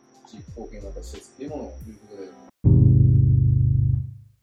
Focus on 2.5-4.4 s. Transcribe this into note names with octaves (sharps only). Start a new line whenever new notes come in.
A1 E2 G#2 C3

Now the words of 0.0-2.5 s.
地域貢献型施設っていうものを、いうことで、